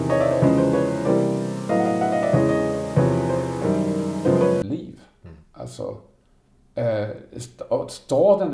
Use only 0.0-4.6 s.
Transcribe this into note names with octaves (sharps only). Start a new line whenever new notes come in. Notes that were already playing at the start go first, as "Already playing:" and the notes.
Already playing: E2 C3 D#3
C#5 D#5
D5 E5
C5
E2 C#3 F3 G#3 C#4 B4
C5
B4 C#5
C3 E3 G3 A#3 C5 D5
A2 F#3 B3 D#5 F5
F#5
D#5 F5
E5 F#5
D#5 F5
D5 E5
E2 C#3 E3 G#3 C#5 D#5
C#5 D#5
E2 C3 F3 B4 C#5
C5
F#2 D#3 G3
F#2 C#3 F3 G#3 B3 C5
B4 C#5